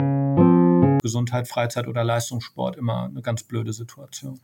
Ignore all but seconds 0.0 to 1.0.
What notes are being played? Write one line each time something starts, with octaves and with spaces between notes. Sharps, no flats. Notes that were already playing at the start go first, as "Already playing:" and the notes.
Already playing: C#3
F3 C4
C#3